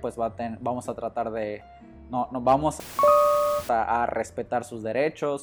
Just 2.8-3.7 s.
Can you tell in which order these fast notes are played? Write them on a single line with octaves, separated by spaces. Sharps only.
C#6 D5 D#6